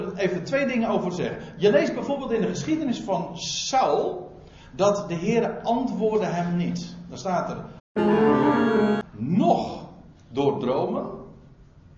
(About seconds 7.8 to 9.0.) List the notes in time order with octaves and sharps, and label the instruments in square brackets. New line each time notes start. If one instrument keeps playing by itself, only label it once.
[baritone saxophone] F3 [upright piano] G#3
[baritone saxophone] E3 [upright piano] A3
[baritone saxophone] D3
[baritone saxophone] C3 [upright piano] D4
[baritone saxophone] C#3 [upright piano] D4
[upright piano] A#3
A3
G#3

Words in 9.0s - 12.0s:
nog door dromen,